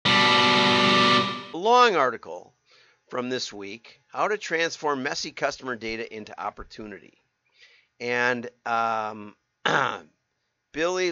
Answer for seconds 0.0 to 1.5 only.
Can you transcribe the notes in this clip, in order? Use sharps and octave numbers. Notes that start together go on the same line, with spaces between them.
B2 G3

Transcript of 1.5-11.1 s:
long article from this week How to Transform Messy Customer Data into Opportunity. And um, Billy